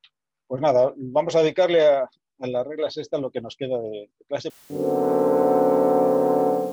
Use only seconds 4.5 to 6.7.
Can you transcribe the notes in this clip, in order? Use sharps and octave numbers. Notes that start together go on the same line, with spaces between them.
F#2 D3 B3 C4